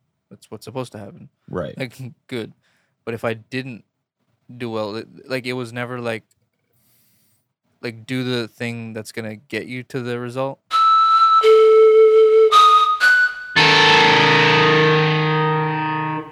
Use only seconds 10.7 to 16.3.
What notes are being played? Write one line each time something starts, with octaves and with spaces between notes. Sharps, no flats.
E6
A4
D#6
F#6
D#3 A4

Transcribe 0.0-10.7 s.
"That's what's supposed to happen." Right. Like good. But if I didn't do well, it, like it was never like like do the thing that's gonna get you to the result.